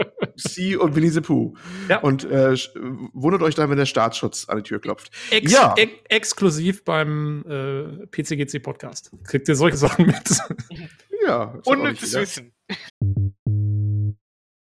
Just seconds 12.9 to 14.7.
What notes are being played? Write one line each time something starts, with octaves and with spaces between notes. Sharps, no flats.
G2
G2
G#2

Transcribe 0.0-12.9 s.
Sie und Winnie the Pooh. Ja. Und äh, wundert euch dann, wenn der Staatsschutz an die Tür klopft. Ex ja. Ex exklusiv beim äh, PCGC-Podcast. Kriegt ihr solche Sachen mit? Ja. Unnützes Wissen.